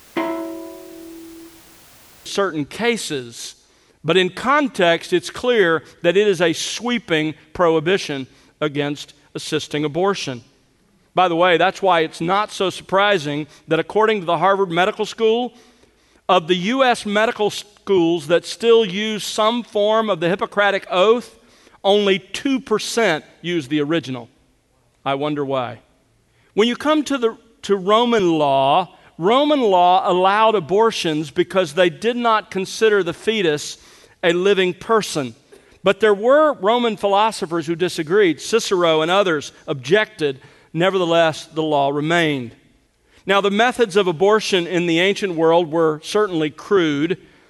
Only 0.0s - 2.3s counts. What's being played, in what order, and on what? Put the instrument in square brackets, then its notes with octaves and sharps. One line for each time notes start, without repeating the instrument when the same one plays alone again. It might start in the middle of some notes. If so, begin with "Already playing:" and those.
[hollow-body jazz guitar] E4 F#4 C#5 E5 A#5 C6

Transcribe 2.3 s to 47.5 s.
certain cases. But in context, it's clear that it is a sweeping prohibition against assisting abortion. By the way, that's why it's not so surprising that according to the Harvard Medical School, of the U.S. medical schools that still use some form of the Hippocratic Oath, only 2% use the original. I wonder why. When you come to, the, to Roman law, Roman law allowed abortions because they did not consider the fetus a living person. But there were Roman philosophers who disagreed. Cicero and others objected. Nevertheless, the law remained. Now, the methods of abortion in the ancient world were certainly crude.